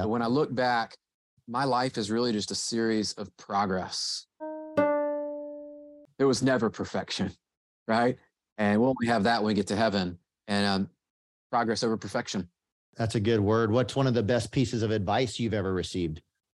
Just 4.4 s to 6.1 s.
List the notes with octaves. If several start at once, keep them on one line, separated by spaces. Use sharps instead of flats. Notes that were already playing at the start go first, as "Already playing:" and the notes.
Already playing: D#4
D4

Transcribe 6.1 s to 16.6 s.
It was never perfection, right? And we'll only have that when we get to heaven and um, progress over perfection. That's a good word. What's one of the best pieces of advice you've ever received?